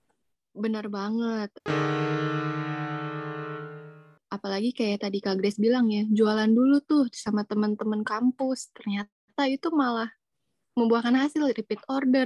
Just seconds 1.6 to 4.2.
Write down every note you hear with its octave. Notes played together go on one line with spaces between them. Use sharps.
D3 D#3 G#4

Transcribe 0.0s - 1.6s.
Bener banget.